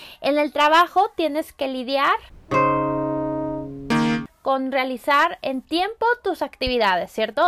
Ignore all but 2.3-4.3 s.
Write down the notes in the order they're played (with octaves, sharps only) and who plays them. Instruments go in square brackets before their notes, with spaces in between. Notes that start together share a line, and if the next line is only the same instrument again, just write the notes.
[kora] C#3 C5 [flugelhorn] D#4
[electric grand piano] D#3 A#3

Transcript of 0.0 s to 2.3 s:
en el trabajo tienes que lidiar